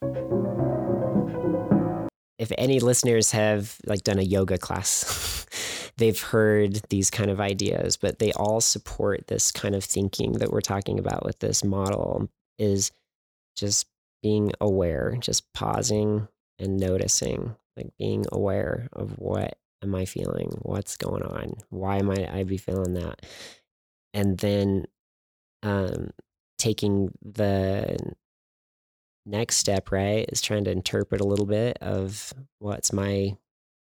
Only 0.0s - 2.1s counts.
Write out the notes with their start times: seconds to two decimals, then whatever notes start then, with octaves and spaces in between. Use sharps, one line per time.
0.02 C2 C#5
0.16 C5
0.30 A#2 G3 C#5
0.45 D5
0.59 C2 E5
0.72 D#5
0.87 A#2 G3 C#5
1.01 C5
1.15 A1 B4
1.34 B4
1.43 G#2 F3
1.53 C5
1.71 A1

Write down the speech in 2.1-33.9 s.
if any listeners have like done a yoga class, they've heard these kind of ideas, but they all support this kind of thinking that we're talking about with this model is just being aware, just pausing and noticing, like being aware of what am I feeling? What's going on? Why might I be feeling that? And then um, taking the next step, right, is trying to interpret a little bit of what's my,